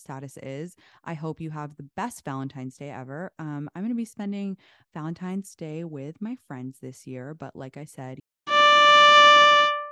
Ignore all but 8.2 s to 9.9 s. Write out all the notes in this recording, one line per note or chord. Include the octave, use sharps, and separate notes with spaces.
D5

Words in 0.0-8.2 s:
status is, I hope you have the best Valentine's Day ever. Um, I'm going to be spending Valentine's Day with my friends this year, but like I said,